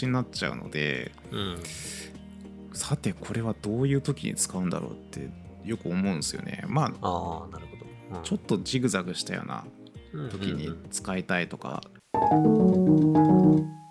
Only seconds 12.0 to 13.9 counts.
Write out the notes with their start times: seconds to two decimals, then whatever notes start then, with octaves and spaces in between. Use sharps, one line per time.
12.14 A5
12.22 G#5
12.31 D#3 F#5
12.45 A3
12.60 F#3
12.72 F#3
12.87 D#3
13.01 D#3
13.15 D#3 G#5
13.29 F#3
13.43 D#3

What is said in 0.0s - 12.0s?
しになっちゃうので、うん。さてこれはどういう時に使うんだろうってよく思うんですよねまあああ、なるほど。うんちょっとジグザグしたような時に使いたいとか